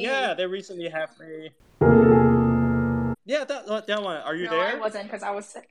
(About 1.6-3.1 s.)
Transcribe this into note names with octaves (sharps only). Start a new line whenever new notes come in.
E2 C3 F3 A#3 G#4 A#4
A4
A4
G#4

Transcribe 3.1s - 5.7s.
Yeah, that that one. Are you there? no, I wasn't because I was sick.